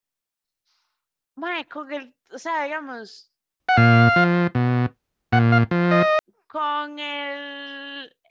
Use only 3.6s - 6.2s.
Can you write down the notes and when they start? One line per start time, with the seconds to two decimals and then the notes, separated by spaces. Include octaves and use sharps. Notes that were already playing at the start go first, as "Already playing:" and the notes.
3.69 F#5
3.77 A#2 F5
4.16 F3
4.55 B2
5.32 A#2 F#5
5.52 F5
5.71 F3
5.91 D#5